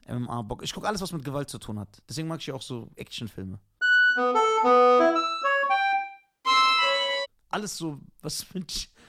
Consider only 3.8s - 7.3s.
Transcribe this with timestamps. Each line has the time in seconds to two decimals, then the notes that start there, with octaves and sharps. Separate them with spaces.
3.82 F#6
4.17 B3
4.35 A4
4.64 B3
4.99 E4
5.15 E6
5.44 C#5
5.70 G5
6.46 C6 E6
6.79 C#5 B5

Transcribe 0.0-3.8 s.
MMA, Box. Ich gucke alles, was mit Gewalt zu tun hat. Deswegen mag ich ja auch so Actionfilme.